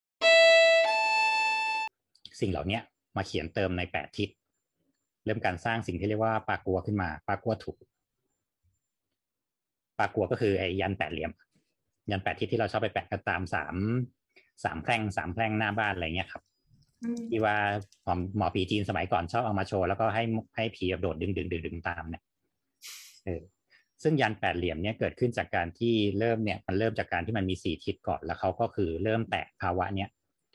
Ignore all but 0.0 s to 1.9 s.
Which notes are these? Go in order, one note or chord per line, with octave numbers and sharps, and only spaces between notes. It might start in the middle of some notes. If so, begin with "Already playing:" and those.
E5
A5